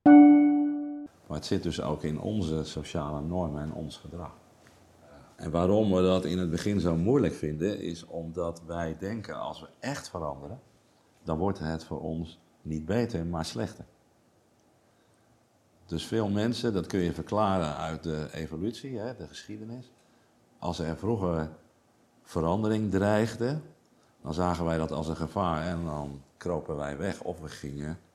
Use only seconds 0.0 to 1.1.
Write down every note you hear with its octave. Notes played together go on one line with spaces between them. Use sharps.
D4 F#5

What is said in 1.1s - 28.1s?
maar het zit dus ook in onze sociale normen en ons gedrag. En waarom we dat in het begin zo moeilijk vinden, is omdat wij denken als we echt veranderen, dan wordt het voor ons niet beter, maar slechter. Dus veel mensen, dat kun je verklaren uit de evolutie, hè, de geschiedenis. Als er vroeger verandering dreigde, dan zagen wij dat als een gevaar en dan kropen wij weg of we gingen